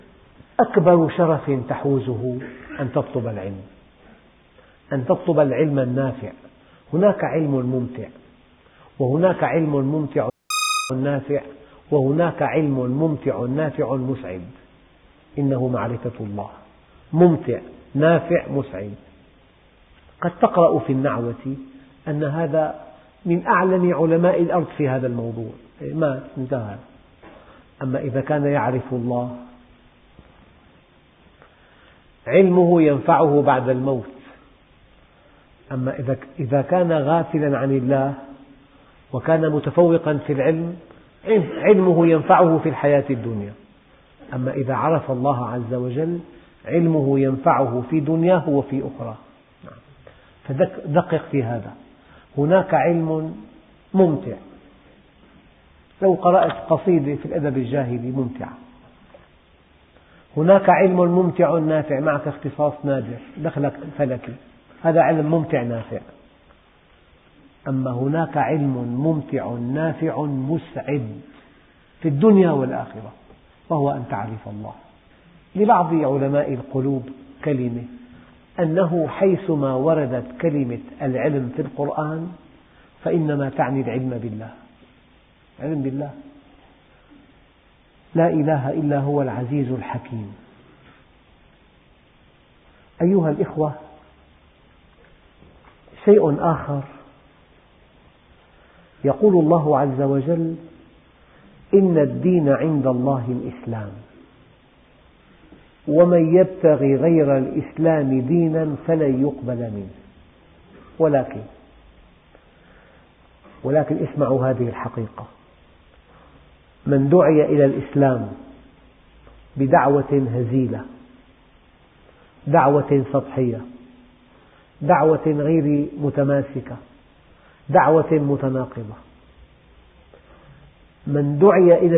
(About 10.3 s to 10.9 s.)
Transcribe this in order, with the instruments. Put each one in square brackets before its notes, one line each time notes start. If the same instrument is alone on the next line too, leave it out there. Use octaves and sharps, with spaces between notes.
[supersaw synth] D#6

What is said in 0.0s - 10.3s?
أكبر شرف تحوزه أن تطلب العلم. أن تطلب العلم النافع. هناك علم ممتع وهناك علم ممتع